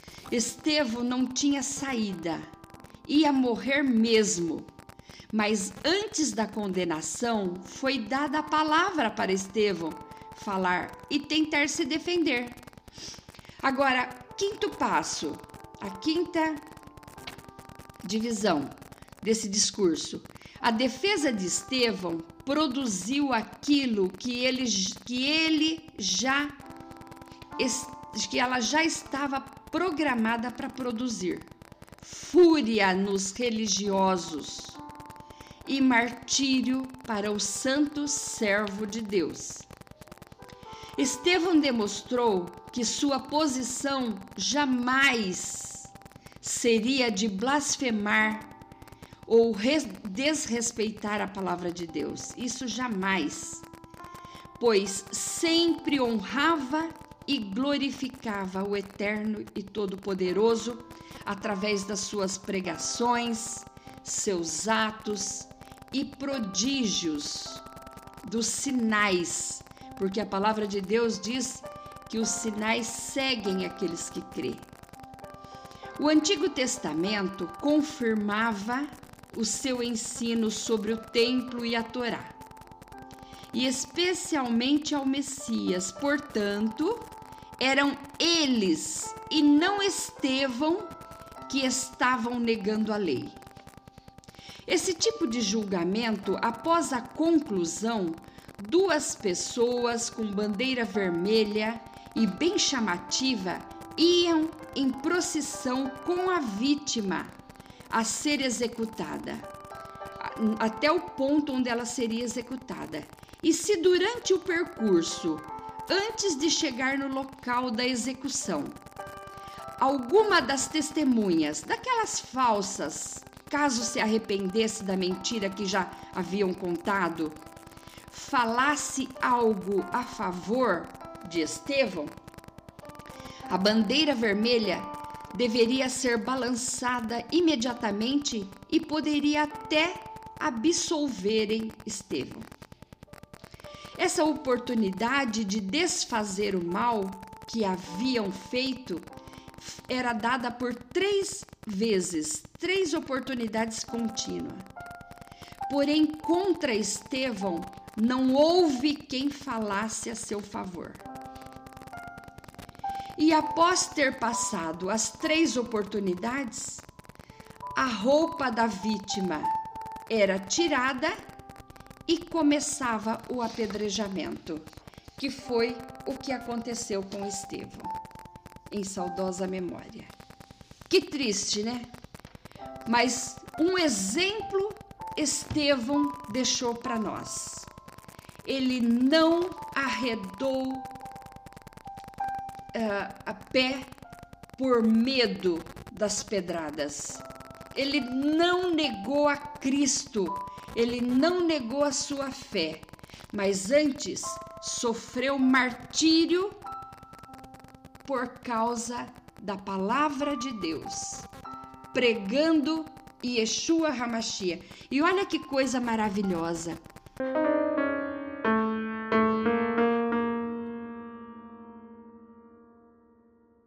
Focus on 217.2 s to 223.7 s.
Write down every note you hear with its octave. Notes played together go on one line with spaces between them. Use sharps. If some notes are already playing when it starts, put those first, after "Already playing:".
Already playing: C4
D#4
D4
C#4
A3
A3
A#3
A#3
A#3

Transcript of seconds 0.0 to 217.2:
Estevão não tinha saída ia morrer mesmo. Mas antes da condenação, foi dada a palavra para Estevão falar e tentar se defender. Agora, quinto passo, a quinta divisão desse discurso. A defesa de Estevão produziu aquilo que ele, que ele já que ela já estava programada para produzir fúria nos religiosos e martírio para o santo servo de Deus. Estevão demonstrou que sua posição jamais seria de blasfemar ou desrespeitar a palavra de Deus. Isso jamais. pois sempre honrava e glorificava o Eterno e Todo-Poderoso através das suas pregações, seus atos e prodígios, dos sinais, porque a palavra de Deus diz que os sinais seguem aqueles que crêem. O Antigo Testamento confirmava o seu ensino sobre o templo e a Torá, e especialmente ao Messias. Portanto, eram eles e não Estevão que estavam negando a lei. Esse tipo de julgamento, após a conclusão, duas pessoas com bandeira vermelha e bem chamativa iam em procissão com a vítima a ser executada, até o ponto onde ela seria executada. E se durante o percurso, antes de chegar no local da execução, alguma das testemunhas, daquelas falsas, caso se arrependesse da mentira que já haviam contado, falasse algo a favor de Estevão, a bandeira vermelha deveria ser balançada imediatamente e poderia até absolverem Estevão. Essa oportunidade de desfazer o mal que haviam feito era dada por três vezes, três oportunidades contínuas. Porém, contra Estevão não houve quem falasse a seu favor. E após ter passado as três oportunidades, a roupa da vítima era tirada e começava o apedrejamento, que foi o que aconteceu com Estevão, em saudosa memória. Que triste, né? Mas um exemplo Estevão deixou para nós. Ele não arredou uh, a pé por medo das pedradas. Ele não negou a Cristo, ele não negou a sua fé, mas antes sofreu martírio por causa da palavra de Deus, pregando Yeshua Hamashia. E olha que coisa maravilhosa.